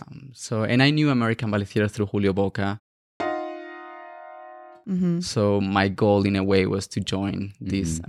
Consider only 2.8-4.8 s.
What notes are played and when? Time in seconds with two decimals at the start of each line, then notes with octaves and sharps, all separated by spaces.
3.20 D#4 F4 D#5 F5 F#5